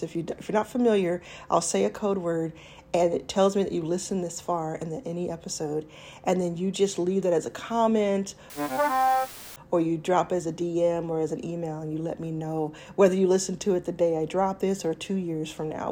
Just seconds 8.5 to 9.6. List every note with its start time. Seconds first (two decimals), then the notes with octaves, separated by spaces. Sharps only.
8.56 D3
8.67 C3
8.77 D4
8.88 C4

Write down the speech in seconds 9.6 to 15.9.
or you drop as a dm or as an email and you let me know whether you listen to it the day i drop this or two years from now